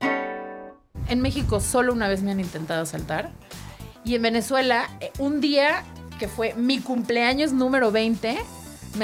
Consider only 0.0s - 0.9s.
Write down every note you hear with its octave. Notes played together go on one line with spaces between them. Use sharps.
G3 B3 C#4 D#4 A4 C#5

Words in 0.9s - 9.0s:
en México solo una vez me han intentado asaltar. Y en Venezuela, eh, un día que fue mi cumpleaños número 20, me